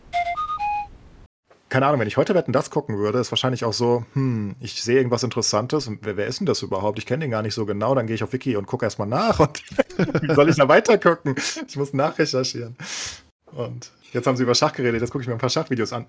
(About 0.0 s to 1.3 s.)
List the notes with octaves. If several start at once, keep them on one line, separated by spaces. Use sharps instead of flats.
F5
F5
D#6
D#6
G#5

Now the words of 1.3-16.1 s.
keine Ahnung, wenn ich heute Wetten das gucken würde, ist wahrscheinlich auch so, hm, ich sehe irgendwas Interessantes wer, wer ist denn das überhaupt? Ich kenne den gar nicht so genau, dann gehe ich auf Wiki und gucke erstmal nach und wie soll ich da weiter gucken? Ich muss nachrecherchieren. Und jetzt haben sie über Schach geredet, jetzt gucke ich mir ein paar Schachvideos an,